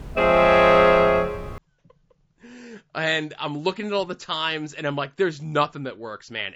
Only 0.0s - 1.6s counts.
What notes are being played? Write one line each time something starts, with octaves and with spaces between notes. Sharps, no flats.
F3 G#3 C4 G#4 C#5 E5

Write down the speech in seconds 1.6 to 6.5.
And I'm looking at all the times and I'm like, there's nothing that works, man.